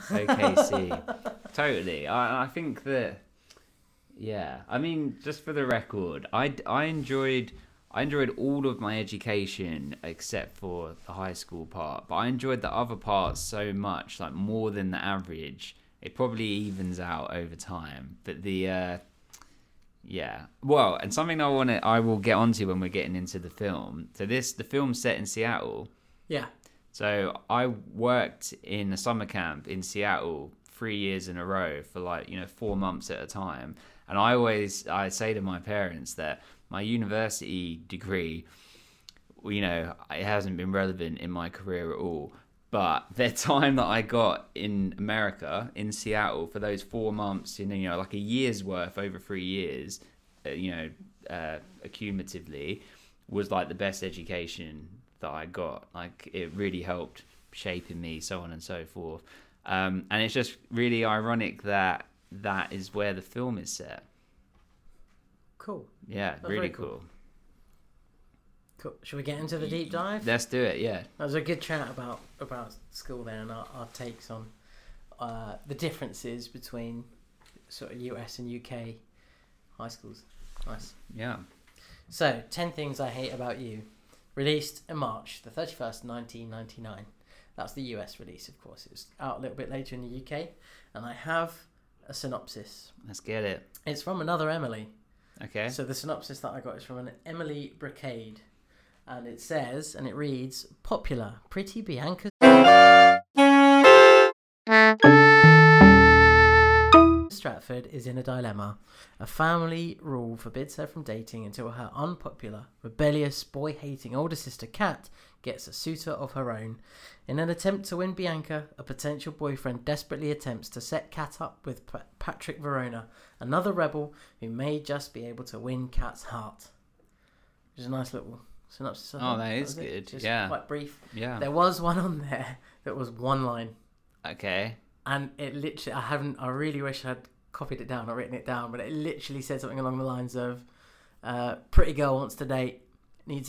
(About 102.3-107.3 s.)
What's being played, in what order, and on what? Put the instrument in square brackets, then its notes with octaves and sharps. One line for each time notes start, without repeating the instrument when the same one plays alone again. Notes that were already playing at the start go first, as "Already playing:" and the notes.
[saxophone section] C#3 E3 B3 C4
F#2 D5 F5
C#4
F4 G4 A4 C5
[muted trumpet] A3
[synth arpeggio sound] C#3 D4 G#6 [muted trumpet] A4
[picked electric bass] D#3
[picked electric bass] D#1 C#4 [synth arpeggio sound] G3
[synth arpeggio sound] E4 D#6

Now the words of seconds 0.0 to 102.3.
OKC. totally. I, I think that. Yeah, I mean, just for the record, I, I enjoyed I enjoyed all of my education except for the high school part, but I enjoyed the other parts so much, like more than the average. It probably evens out over time, but the uh, yeah, well, and something I want to I will get onto when we're getting into the film. So this the film's set in Seattle, yeah, so I worked in a summer camp in Seattle three years in a row for like you know four months at a time, and I always I say to my parents that my university degree, you know, it hasn't been relevant in my career at all. But the time that I got in America, in Seattle, for those four months, you know, like a year's worth over three years, uh, you know, uh, accumulatively, was like the best education that I got. Like it really helped shaping me, so on and so forth. Um, and it's just really ironic that that is where the film is set. Cool, Yeah, really cool. cool. cool. Should we get into the deep dive? Let's do it. Yeah. That was a good chat about about school there and our, our takes on uh, the differences between sort of US and UK high schools. Nice. Yeah. So, 10 Things I Hate About You, released in March the 31st, 1999. That's the US release, of course. It was out a little bit later in the UK. And I have a synopsis. Let's get it. It's from another Emily. Okay. So, the synopsis that I got is from an Emily Brocade. And it says, and it reads Popular, pretty Bianca